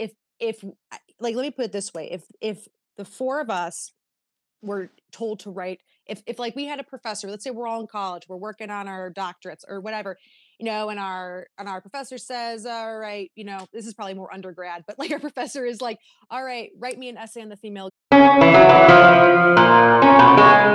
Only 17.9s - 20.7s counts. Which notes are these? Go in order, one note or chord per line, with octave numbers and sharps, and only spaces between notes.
C#4
E3
F#3
E3
F3
A#2
C#4
B2
G#3